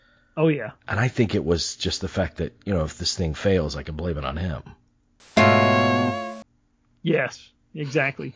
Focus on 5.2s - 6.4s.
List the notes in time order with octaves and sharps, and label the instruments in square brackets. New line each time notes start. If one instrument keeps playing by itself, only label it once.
[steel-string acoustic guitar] G#2 B2 [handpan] A3 E5 F5 [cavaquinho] F4 [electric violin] C#5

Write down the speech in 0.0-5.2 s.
Oh yeah, And I think it was just the fact that you know if this thing fails, I can blame it on him.